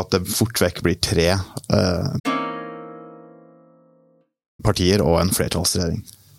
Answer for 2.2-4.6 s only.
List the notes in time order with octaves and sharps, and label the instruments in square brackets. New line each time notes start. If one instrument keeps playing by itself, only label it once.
[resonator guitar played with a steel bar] E3 A#3 C4 C#4 D#4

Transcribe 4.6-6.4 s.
partier og en flertall flertallsregjering.